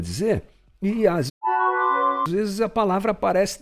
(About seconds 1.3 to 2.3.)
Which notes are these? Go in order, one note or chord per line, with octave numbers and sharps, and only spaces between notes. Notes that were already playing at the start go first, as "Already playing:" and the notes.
F#4 A5 B5
B5 C#6
B4
C6 D6
C#4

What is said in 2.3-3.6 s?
vezes a palavra aparece